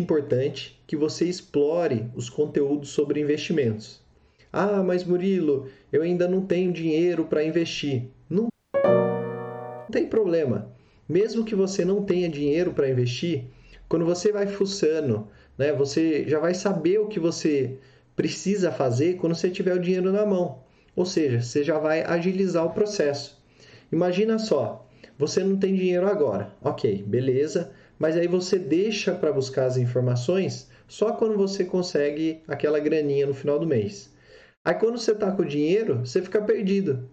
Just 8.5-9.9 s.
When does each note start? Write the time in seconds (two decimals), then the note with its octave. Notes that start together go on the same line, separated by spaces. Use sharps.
8.74 C#5
8.84 B2 F#3 A#3 D5